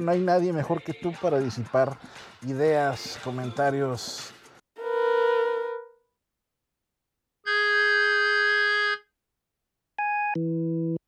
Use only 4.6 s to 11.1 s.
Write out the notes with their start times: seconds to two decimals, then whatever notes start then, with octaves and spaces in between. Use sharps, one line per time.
4.81 A#4 B4
7.46 G#4 G6 G#6
9.99 G#5
10.35 E3